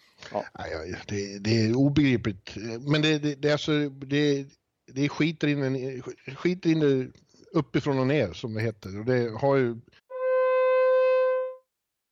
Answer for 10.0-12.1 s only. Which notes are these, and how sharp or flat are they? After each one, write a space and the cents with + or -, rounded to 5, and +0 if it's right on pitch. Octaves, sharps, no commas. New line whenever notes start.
C5 -30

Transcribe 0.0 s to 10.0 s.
Ja, det, det är obegripligt. Men det, det, det, är alltså, det, det skiter in, en, skiter in det uppifrån och ner som det heter. Och det har ju,